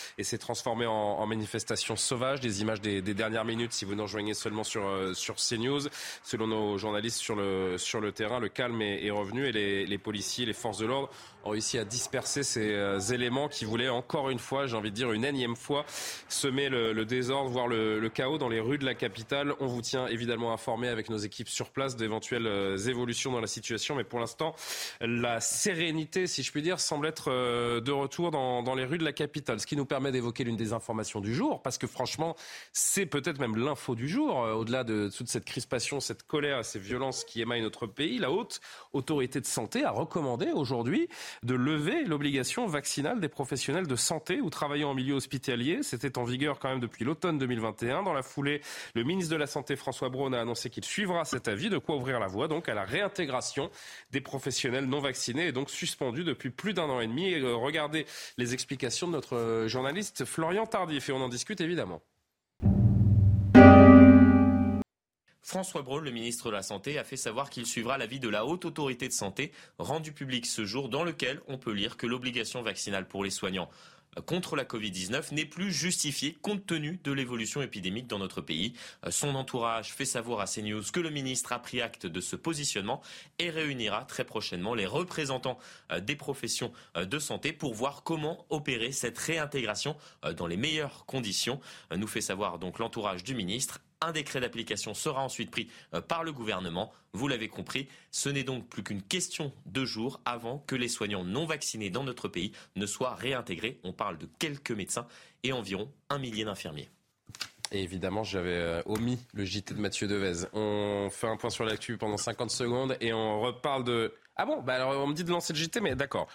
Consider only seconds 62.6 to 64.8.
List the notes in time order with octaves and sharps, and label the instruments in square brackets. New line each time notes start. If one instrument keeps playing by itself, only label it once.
[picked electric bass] D1 A#1 G2
[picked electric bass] F#2 [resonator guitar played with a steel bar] G#3 G4 D5 [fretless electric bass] B3 C4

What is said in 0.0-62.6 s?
et s'est transformé en, en manifestation sauvage. Des images des, dernières minutes, si vous nous rejoignez seulement sur, sur CNews. Selon nos journalistes sur le, sur le terrain, le calme est, revenu et les, policiers, les forces de l'ordre ont réussi à disperser ces euh, éléments qui voulaient encore une fois, j'ai envie de dire une énième fois, semer le, désordre, voire le, chaos dans les rues de la capitale. On vous tient évidemment informé avec nos équipes sur place d'éventuelles euh, évolutions dans la situation, mais pour l'instant, la sérénité, si je puis dire, semble être euh, de retour dans, les rues de la capitale, ce qui nous permet d'évoquer l'une des informations du jour, parce que franchement, c'est peut-être même l'info du jour, au-delà de toute cette crispation, cette colère, ces violences qui émaillent notre pays. La haute autorité de santé a recommandé aujourd'hui de lever l'obligation vaccinale des professionnels de santé ou travaillant en milieu hospitalier. C'était en vigueur quand même depuis l'automne 2021. Dans la foulée, le ministre de la Santé, François Braun, a annoncé qu'il suivra cet avis, de quoi ouvrir la voie donc à la réintégration des professionnels non vaccinés et donc suspendus depuis plus d'un an et demi. Et euh, regardez les explications de notre euh, journaliste Florian Tardif et on en discute évidemment.